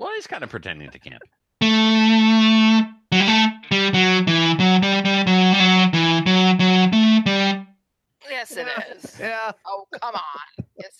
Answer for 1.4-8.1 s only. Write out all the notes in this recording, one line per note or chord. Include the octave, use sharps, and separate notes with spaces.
A3
F#3
G3
A3
G3
F#3
E3
F#3
G3
G3
F#3
G3
F#3
E3
F#3
F#3
A3
G3